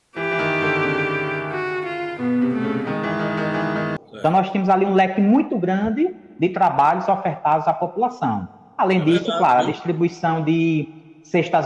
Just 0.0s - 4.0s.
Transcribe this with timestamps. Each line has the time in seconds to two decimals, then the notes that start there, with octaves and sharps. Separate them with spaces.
0.16 E3 G4
0.31 E3
0.39 D#3
0.62 D3
0.84 C#3
1.51 F#4
1.85 F4
2.19 B2 B3
2.41 C3
2.53 A3
2.64 C#3
2.86 D#3 G#3
3.03 E3
3.19 D#3
3.37 D#3
3.54 E3
3.75 D#3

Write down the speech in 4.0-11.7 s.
Então, nós temos ali um leque muito grande de trabalhos ofertados à população. Além é disso, verdade, claro, a distribuição de cestas